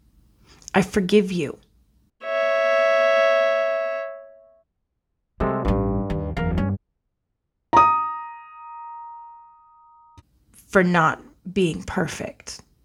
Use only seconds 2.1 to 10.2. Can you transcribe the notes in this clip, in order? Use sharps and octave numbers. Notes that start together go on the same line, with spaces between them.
C#5 E5
C3 G3 G#3 A4
A1 G2 G3
D#2
F#1 E2 A#4 F5
G2 C#4
A#5 D#6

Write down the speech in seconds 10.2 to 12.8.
for not being perfect.